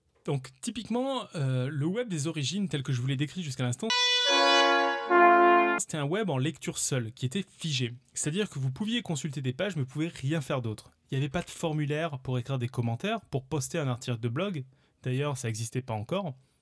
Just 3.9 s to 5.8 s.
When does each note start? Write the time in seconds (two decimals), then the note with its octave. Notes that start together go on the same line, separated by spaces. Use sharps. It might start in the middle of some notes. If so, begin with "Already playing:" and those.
Already playing: B4
4.26 C#4 F4 A#4 C#5
5.08 A3 C#4 F4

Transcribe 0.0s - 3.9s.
Donc typiquement, euh, le web des origines tel que je vous l'ai décrit jusqu'à l'instant,